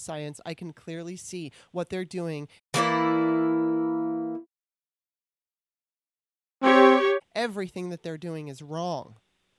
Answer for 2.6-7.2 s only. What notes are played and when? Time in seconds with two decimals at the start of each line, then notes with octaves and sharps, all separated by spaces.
2.74 E3 A#3 E4 D5
6.62 C4 G4 C#5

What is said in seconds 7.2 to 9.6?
Everything that they're doing is wrong.